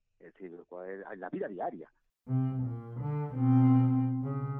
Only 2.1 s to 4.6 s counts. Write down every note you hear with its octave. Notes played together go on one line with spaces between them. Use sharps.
C3
A#2
D3
B2 C4
C#3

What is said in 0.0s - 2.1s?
es decir, en la vida diaria.